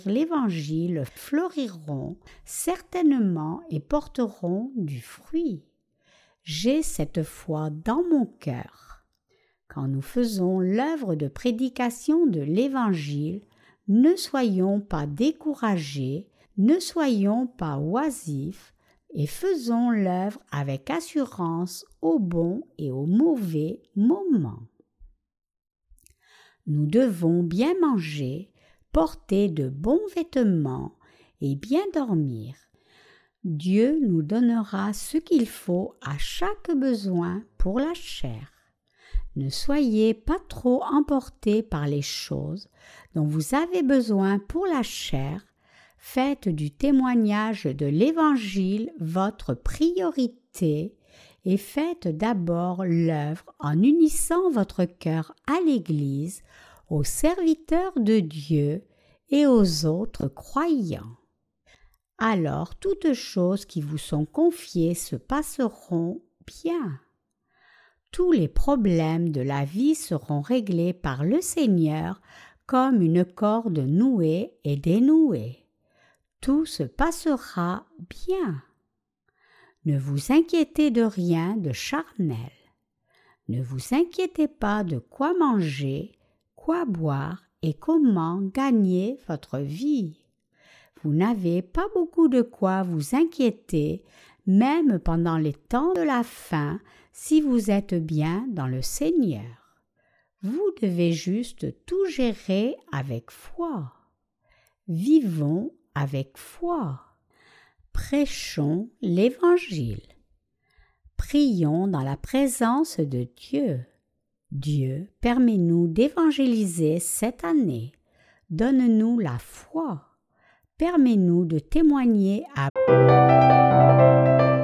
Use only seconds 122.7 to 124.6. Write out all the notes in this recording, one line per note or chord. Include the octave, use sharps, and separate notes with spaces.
C5
C3 G3 C4 E4 G4 B4
D5 F#5
E5 G5
G5
D5 F#5
C3 G3 C4 E4 F#5
E5
D5
C5 E5
E5
D5